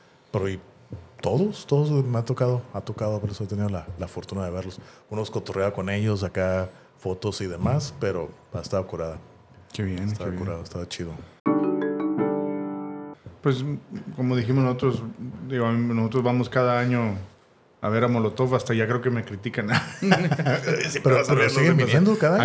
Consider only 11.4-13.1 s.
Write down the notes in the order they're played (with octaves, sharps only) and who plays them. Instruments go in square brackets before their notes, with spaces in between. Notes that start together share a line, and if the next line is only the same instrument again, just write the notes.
[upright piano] D3 G3 D4 A4 [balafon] D#4
[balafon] F#4
A4
D#4
[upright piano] D3 G3 D4 A4